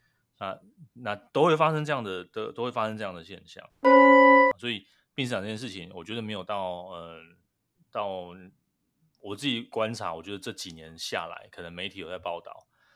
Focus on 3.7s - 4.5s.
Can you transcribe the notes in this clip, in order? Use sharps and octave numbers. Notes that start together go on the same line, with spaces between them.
C#4 C5 B5